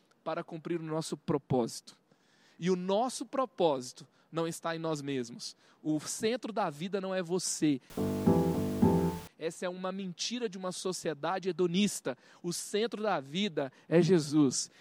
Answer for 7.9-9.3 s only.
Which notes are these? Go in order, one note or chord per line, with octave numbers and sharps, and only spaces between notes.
G1
F2 E3 G3
G1
F2 E3 G3